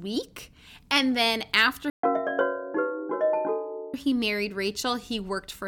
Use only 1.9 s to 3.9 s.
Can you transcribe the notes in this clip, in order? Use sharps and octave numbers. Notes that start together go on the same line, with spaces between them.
C#4 F#4 A#4 F5
E5
D5
F#4 B4 C#5
D#4 G4 B4
D4 F#4 A#4 C#5
D#5
A5
D4 F#4 A4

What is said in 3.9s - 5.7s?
he married Rachel, he worked for